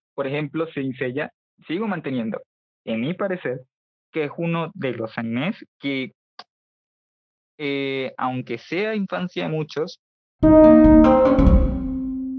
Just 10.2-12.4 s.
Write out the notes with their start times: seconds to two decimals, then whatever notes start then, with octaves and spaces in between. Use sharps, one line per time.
10.43 C4 D#4
10.64 A#3
10.84 A#3
11.04 C4
11.25 C#4
11.39 C#4
11.46 C4